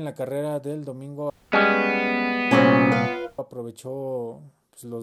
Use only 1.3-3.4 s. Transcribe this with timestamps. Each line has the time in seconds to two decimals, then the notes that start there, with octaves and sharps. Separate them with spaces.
1.53 G3 G#3 B3 C#4
2.51 C2 A#2 C#4 F#4 C5
2.92 F4 B4 F5